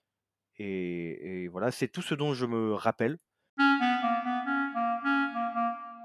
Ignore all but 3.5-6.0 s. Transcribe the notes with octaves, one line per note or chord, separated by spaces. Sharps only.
C#4
B3
A#3
B3
C#4
A#3
C#4
A#3
A#3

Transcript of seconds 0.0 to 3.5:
Et voilà, c'est tout ce dont je me rappelle.